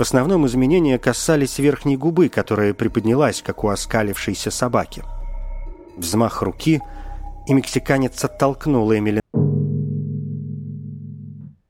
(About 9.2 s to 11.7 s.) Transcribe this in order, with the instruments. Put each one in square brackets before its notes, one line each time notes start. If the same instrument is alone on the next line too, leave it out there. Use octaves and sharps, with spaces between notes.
[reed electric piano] G#2 B2 D3 G3 G#3 A#3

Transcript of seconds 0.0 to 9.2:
основном изменения касались верхней губы, которая приподнялась, как у оскалившейся собаки. Взмах руки, и мексиканец оттолкнул Эмили